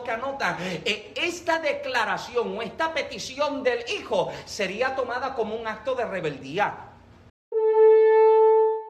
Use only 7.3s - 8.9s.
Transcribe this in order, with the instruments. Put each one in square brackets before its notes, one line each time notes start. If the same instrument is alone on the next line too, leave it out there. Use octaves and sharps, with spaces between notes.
[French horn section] A4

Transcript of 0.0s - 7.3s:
que anotan, eh, esta declaración o esta petición del hijo sería tomada como un acto de rebeldía.